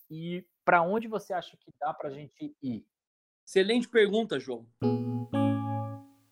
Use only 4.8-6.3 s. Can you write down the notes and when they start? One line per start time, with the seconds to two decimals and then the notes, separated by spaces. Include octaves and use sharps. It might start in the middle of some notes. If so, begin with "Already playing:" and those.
4.82 A#2 B3 G#4
5.33 A2 C#4 G#5 D6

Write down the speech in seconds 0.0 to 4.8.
E para onde você acha que dá para a gente ir? Excelente pergunta, João.